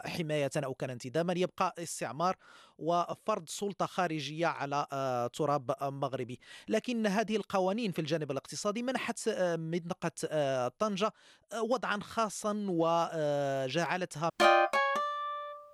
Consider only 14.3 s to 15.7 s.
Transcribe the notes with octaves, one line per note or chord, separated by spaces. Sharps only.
F4 D5 D#5 G5
C#5 G#5
D5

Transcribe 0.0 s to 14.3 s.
حماية أو كان انتداما يبقى استعمار وفرض سلطة خارجية على آه، تراب مغربي. لكن هذه القوانين في الجانب الاقتصادي منحت آه، منطقة طنجة وضعا خاصا وجعلتها